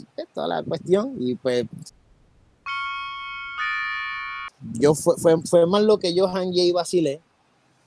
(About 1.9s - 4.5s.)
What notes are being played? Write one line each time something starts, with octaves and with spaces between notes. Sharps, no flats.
C#6 F6 C#7 G7
D#6 F#6 A6 A#6 D7